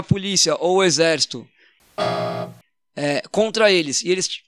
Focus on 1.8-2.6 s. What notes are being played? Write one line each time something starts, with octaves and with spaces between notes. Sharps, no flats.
A#1 B2 E3 D#4 F4 C#5